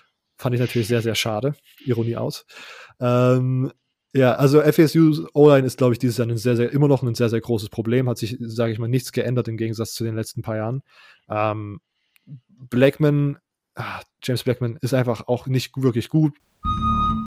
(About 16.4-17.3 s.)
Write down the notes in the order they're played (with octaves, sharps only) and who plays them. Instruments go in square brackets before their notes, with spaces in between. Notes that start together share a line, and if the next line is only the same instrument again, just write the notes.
[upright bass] D#2 A2 [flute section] D#6
[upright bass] D1
D3 A3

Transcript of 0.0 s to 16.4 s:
Fand ich natürlich sehr, sehr schade. Ironie aus. Ähm, ja, also FSU O-Line ist, glaube ich, dieses Jahr ein sehr, sehr, immer noch ein sehr, sehr großes Problem. Hat sich, sage ich mal, nichts geändert im Gegensatz zu den letzten paar Jahren. Ähm, Blackman ah, James Blackman ist einfach auch nicht wirklich gut.